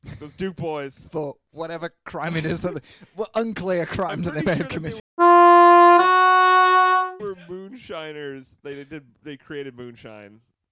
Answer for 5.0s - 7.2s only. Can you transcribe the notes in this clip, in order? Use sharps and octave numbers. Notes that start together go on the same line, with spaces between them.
F4
F#4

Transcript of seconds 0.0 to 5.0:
Those Duke boys. for whatever crime it is that, well, unclear crime I'm that they pretty may sure have that committed.